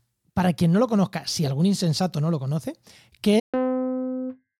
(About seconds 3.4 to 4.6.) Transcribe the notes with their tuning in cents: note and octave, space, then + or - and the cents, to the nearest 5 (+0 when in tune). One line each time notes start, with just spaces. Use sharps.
C4 -35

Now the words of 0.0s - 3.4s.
para quien no lo conozca, si algún insensato no lo conoce, que